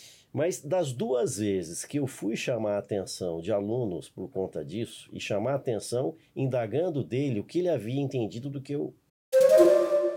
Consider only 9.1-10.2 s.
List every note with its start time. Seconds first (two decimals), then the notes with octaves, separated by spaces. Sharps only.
9.33 C5
9.42 C#5
9.50 D#5
9.59 F4
9.67 D5